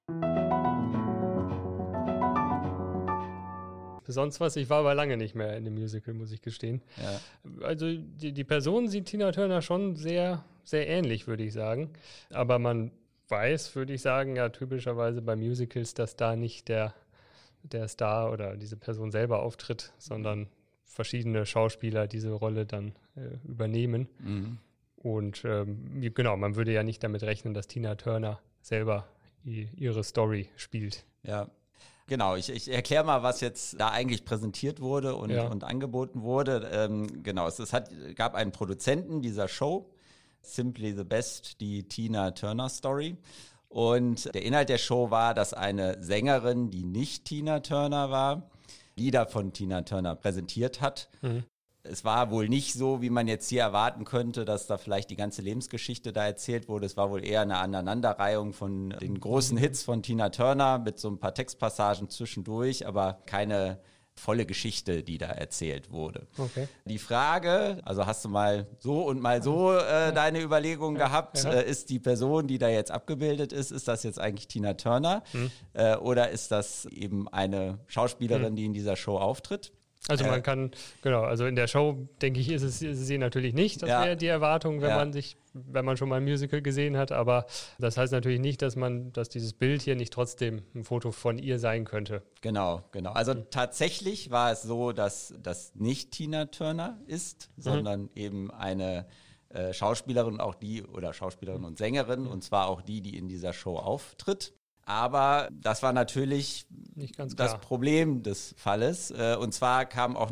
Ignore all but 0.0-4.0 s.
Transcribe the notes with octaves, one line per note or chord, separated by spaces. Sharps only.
E3
E2 E5
F#3 E5
E2 F#5 B5
B2 F#5 B5
A2
A2
F#3
F#3
F#2
F#2
F#3
F#3
E2 E5 A5
F#3 E5
E2 F#5 B5
D3 A5 D6
F#2 F#5 B5
F#2
F#3
F#3
A5 D6